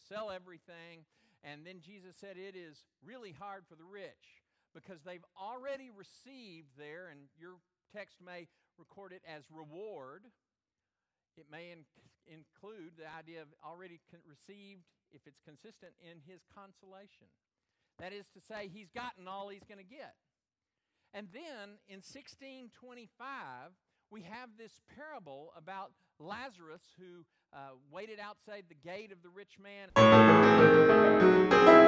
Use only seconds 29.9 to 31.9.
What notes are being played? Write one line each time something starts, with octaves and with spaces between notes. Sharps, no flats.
A2 C#5
A2 A4
E3 G#4
C4
D#3
D#3
A3 G#4
D#4
F#3
F#3
C4 G#4
E4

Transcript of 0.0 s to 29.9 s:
Sell everything. And then Jesus said, It is really hard for the rich because they've already received there, and your text may record it as reward. It may in- include the idea of already con- received, if it's consistent, in his consolation. That is to say, he's gotten all he's going to get. And then in 1625, we have this parable about Lazarus who uh, waited outside the gate of the rich man,